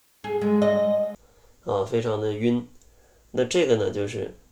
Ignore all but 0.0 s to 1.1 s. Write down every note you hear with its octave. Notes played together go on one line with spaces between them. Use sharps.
G#4
G#3
D#5